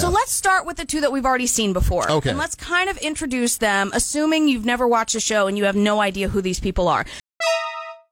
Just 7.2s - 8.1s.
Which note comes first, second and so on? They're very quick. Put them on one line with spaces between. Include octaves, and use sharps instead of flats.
E5 D#6 A#5